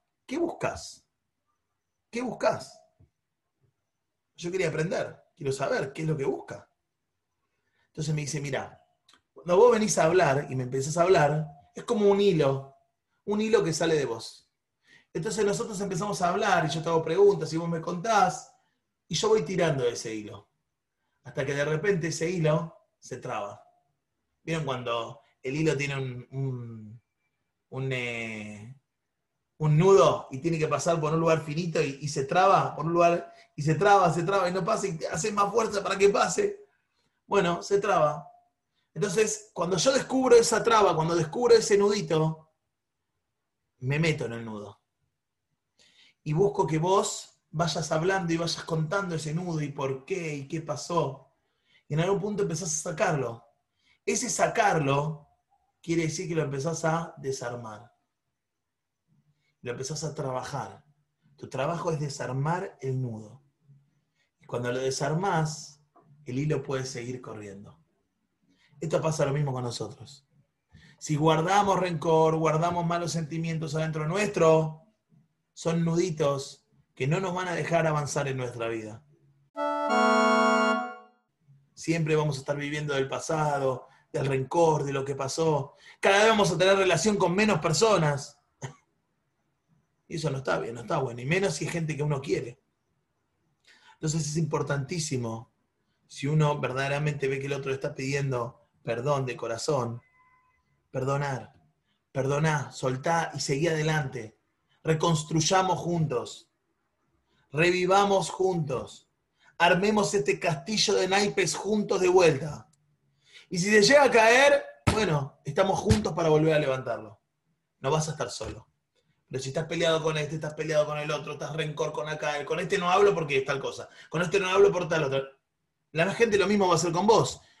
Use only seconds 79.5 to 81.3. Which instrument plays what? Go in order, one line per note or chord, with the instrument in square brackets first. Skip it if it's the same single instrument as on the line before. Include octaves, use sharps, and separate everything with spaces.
[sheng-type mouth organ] D4 E5
A3 B3 C#6 F6